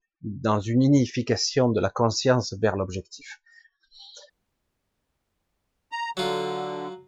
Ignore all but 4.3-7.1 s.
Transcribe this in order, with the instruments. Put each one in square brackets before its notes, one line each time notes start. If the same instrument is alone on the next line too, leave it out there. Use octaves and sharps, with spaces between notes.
[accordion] A#5
[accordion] D3 [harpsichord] F#3 F4